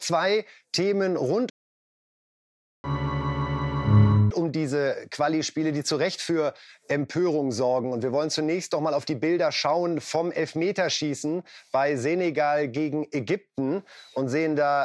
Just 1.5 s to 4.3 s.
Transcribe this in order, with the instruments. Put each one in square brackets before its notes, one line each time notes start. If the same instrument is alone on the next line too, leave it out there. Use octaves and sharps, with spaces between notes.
[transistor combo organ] D2 C#3 B5
[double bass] G#2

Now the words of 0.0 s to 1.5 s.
zwei Themen rund